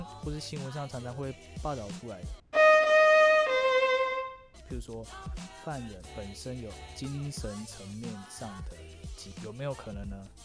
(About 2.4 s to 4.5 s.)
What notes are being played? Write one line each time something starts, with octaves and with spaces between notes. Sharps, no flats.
D#5
D#5
C5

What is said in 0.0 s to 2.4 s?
或是新闻上常常会报道出来的。